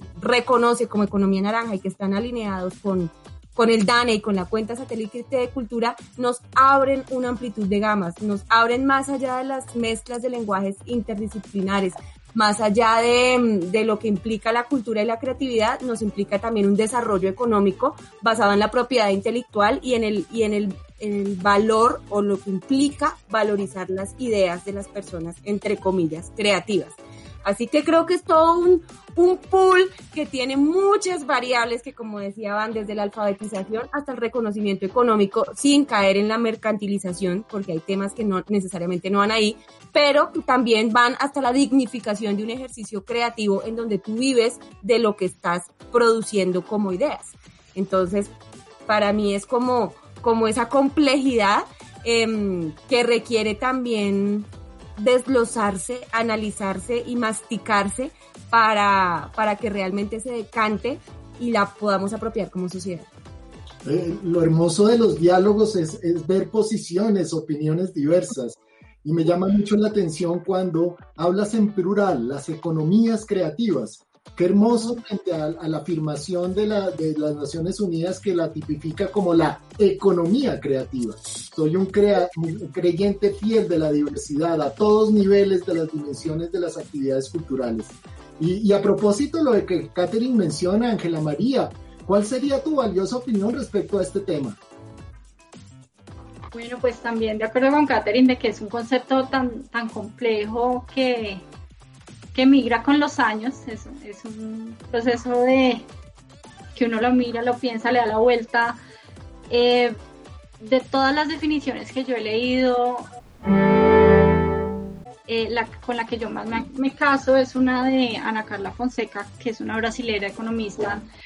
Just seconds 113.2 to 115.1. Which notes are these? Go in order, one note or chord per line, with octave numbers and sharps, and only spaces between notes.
E2 G3 A4